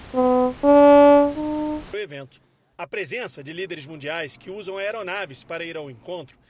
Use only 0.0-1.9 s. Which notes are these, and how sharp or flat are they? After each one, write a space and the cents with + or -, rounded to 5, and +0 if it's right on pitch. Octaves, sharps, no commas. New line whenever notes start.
B3 +35
D4 -35
D#4 -45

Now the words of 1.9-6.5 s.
o evento. A presença de líderes mundiais que usam aeronaves para ir ao encontro